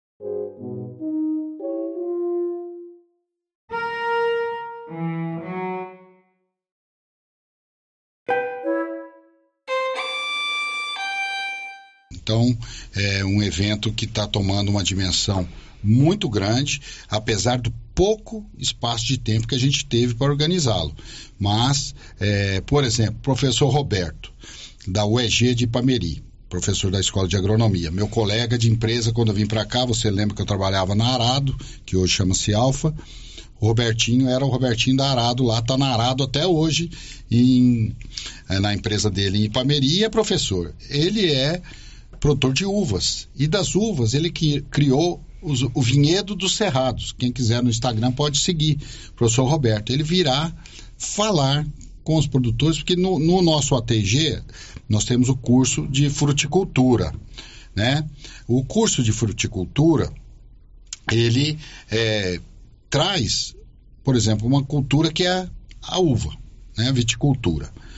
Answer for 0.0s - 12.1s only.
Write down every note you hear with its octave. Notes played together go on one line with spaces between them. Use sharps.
G2 D4 F#4 G#4 B4 C5
G#2 B2
D#4
E4 G4 C#5
F4
A#4
E3
F#3
B4 G5
E4 C#5
C5
D6
G5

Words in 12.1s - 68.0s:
Então, é um evento que está tomando uma dimensão muito grande, apesar do pouco espaço de tempo que a gente teve para organizá-lo. Mas, é, por exemplo, professor Roberto, da UEG de Ipameri, professor da Escola de Agronomia, meu colega de empresa, quando eu vim para cá, você lembra que eu trabalhava na Arado, que hoje chama-se Alfa, o Robertinho era o Robertinho da Arado lá, tá na Arado até hoje, em, é, na empresa dele em Ipameri, e é professor. Ele é produtor de uvas. E das uvas, ele que criou os, o vinhedo dos cerrados. Quem quiser no Instagram pode seguir, professor Roberto. Ele virá falar com os produtores, porque no, no nosso ATG nós temos o curso de fruticultura, né? O curso de fruticultura, ele é, traz, por exemplo, uma cultura que é a uva, né, a viticultura.